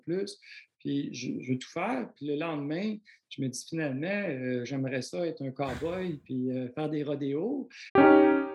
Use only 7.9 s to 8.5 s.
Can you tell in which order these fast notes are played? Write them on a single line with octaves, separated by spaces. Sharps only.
G4 C#4 D#4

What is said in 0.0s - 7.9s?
plus, puis je, veux tout faire. Puis le lendemain, je me dis finalement, euh, j'aimerais ça être un cowboy, puis euh, faire des rodéos.